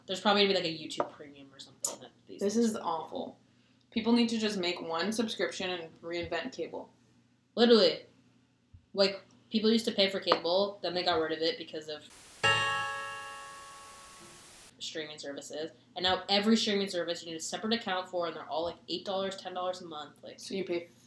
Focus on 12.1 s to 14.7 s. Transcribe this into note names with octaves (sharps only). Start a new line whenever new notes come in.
A4 C#5 G#5 A#5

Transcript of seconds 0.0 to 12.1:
There's probably gonna be like a YouTube Premium or something. That these This is awful. People need to just make one subscription and reinvent cable. Literally, like people used to pay for cable, then they got rid of it because of